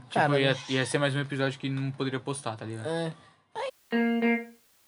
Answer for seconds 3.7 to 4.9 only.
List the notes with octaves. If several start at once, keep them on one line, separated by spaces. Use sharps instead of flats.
A#3
A#3